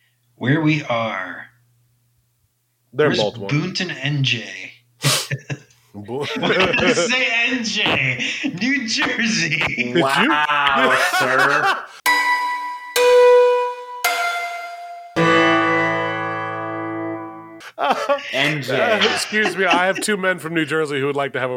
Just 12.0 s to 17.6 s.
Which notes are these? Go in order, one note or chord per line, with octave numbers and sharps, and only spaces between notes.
B5
B4
F5
A2 E3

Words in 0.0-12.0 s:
Where we are. they're in Where's Baltimore. Boonton, NJ? Bo- Say NJ, New Jersey. Wow, sir.